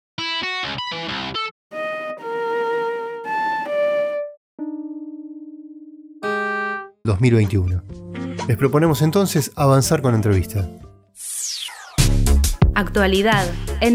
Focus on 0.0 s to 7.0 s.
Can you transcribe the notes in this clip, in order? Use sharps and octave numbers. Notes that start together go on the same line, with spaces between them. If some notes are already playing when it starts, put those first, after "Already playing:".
E4
F#4
C#2
B5
E3
C2
A4
D#5
A#4
A5
D5
D4 D#4
G#3 G4